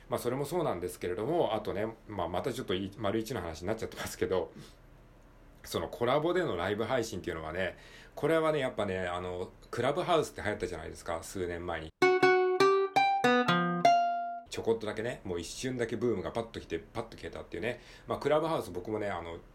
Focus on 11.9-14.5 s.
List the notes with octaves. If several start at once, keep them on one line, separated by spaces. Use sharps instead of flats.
F#4
F#4
G4
G5
B3
F3
F5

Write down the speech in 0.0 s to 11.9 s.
まあ、それもそうなんですけれども、あとね、まあ、またちょっと丸一の話になっちゃってますけど、そのコラボでのライブ配信っていうのはね、これはね、やっぱね、あの、クラブハウスって流行ったじゃないですか、数年前に。